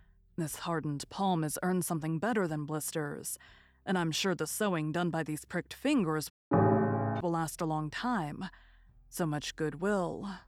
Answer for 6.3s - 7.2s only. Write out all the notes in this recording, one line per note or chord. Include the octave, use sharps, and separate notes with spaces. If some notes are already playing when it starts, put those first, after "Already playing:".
A1 C#3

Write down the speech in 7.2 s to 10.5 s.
will last a long time. So much goodwill